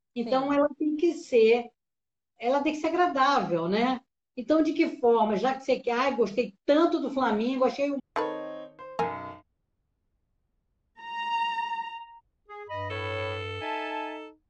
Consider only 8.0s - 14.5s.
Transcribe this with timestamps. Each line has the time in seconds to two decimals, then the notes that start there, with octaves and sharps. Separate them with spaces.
8.16 D#3 C4 D#4 A4 B4 C#5
8.79 C5
8.99 B1 F#2 A#4 G#5
11.00 A#5
12.49 G#4
12.69 G2 D#5 B5
12.90 A2 A4 C#5 B5
13.61 D#4 E5 G#5 A5